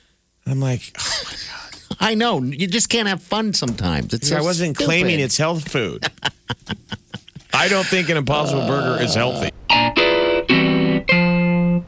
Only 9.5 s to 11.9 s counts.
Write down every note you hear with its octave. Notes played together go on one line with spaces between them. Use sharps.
A#2 D4 E5 G#5 A#5
E4 F4 G#4 A#4 B4 D5
E3 G3 G#3 B3 C4 F#4
F3 C5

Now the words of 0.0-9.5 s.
I'm like, oh I know. You just can't have fun sometimes. It's so I wasn't stupid. claiming it's health food. I don't think an Impossible Burger is healthy.